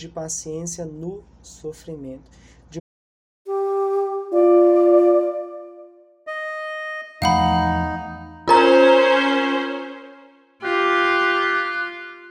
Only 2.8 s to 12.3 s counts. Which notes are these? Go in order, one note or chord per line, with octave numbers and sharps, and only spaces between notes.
G4
F4 D5
D#5
E2 F3 A3 D#4 F5 F#5 B5
C#4 F4 A#4 C5 A#5
F4 G4 F#6